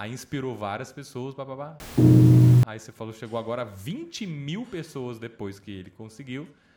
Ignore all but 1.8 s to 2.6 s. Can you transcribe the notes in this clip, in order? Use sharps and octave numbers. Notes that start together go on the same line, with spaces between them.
F#1 F2 G#2 B2